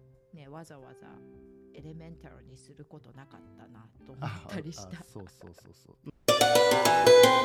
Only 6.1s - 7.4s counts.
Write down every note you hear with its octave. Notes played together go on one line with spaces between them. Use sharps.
D5
F#5
B4
C3
E3
B4
C4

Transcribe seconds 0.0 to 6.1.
ね、わざわざエレメンタルにすることなかったなと思あったりした。あ。そうそうそうそう。